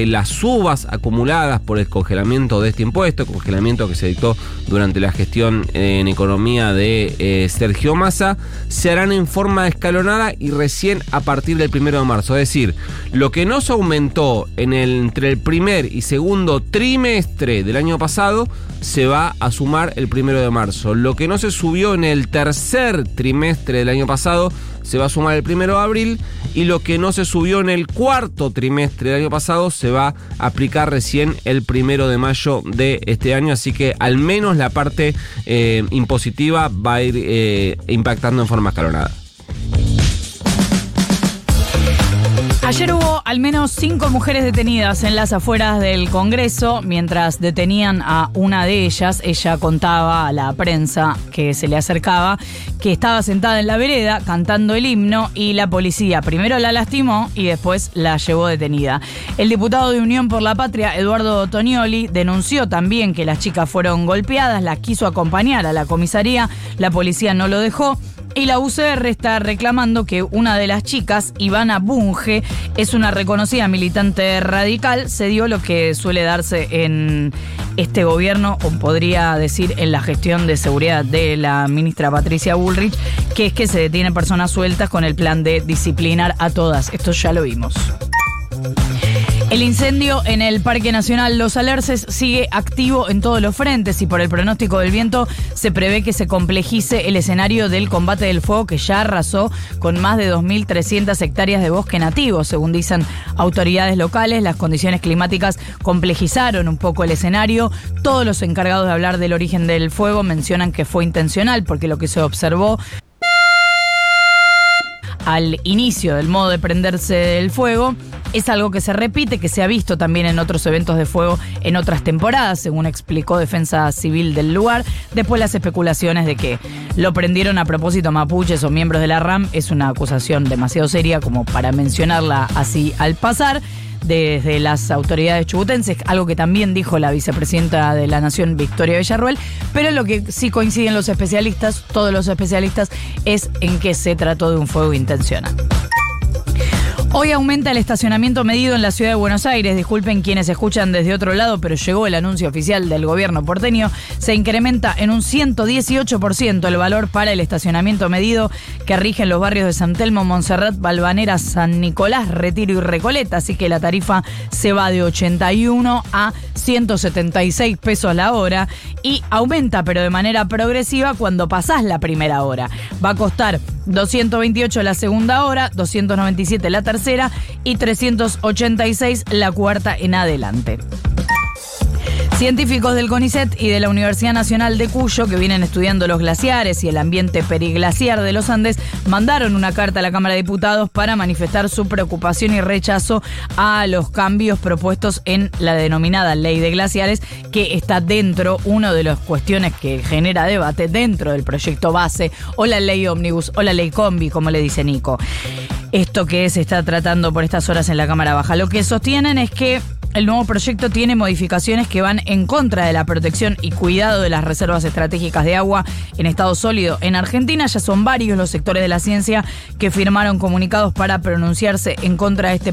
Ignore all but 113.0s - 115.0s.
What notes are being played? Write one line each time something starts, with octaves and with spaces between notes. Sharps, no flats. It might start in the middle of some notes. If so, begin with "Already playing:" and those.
F5 F6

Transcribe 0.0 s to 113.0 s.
las subas acumuladas por el congelamiento de este impuesto, congelamiento que se dictó durante la gestión en economía de eh, Sergio Massa, se harán en forma escalonada y recién a partir del primero de marzo. Es decir, lo que no se aumentó en el, entre el primer y segundo trimestre del año pasado se va a sumar el primero de marzo. Lo que no se subió en el tercer trimestre del año pasado se va a sumar el primero de abril y lo que no se subió en el cuarto trimestre del año pasado se va a aplicar recién el primero de mayo de este año, así que al menos la parte eh, impositiva va a ir eh, impactando en forma escalonada. Ayer hubo al menos cinco mujeres detenidas en las afueras del Congreso mientras detenían a una de ellas. Ella contaba a la prensa que se le acercaba que estaba sentada en la vereda cantando el himno y la policía primero la lastimó y después la llevó detenida. El diputado de Unión por la Patria, Eduardo Tonioli, denunció también que las chicas fueron golpeadas, las quiso acompañar a la comisaría, la policía no lo dejó. Y la UCR está reclamando que una de las chicas, Ivana Bunge, es una reconocida militante radical. Se dio lo que suele darse en este gobierno, o podría decir en la gestión de seguridad de la ministra Patricia Bullrich, que es que se detienen personas sueltas con el plan de disciplinar a todas. Esto ya lo vimos. El incendio en el Parque Nacional Los Alerces sigue activo en todos los frentes y por el pronóstico del viento se prevé que se complejice el escenario del combate del fuego que ya arrasó con más de 2.300 hectáreas de bosque nativo. Según dicen autoridades locales, las condiciones climáticas complejizaron un poco el escenario. Todos los encargados de hablar del origen del fuego mencionan que fue intencional porque lo que se observó